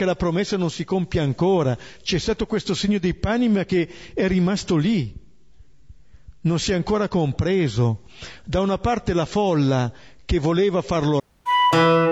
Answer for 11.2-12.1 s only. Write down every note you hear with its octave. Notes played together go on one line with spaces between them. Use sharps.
B5
E3 B4